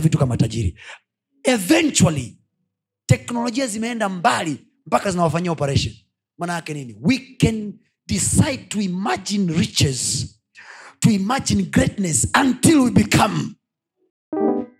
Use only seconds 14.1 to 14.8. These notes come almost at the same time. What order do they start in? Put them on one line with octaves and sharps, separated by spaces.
D#4 G4 A3 D4 B3